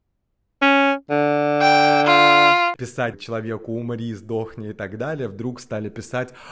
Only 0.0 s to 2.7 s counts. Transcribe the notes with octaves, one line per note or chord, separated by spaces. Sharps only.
C#4
D3
G5
F4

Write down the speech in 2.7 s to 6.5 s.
писать человеку умри, сдохни и так далее, вдруг стали писать,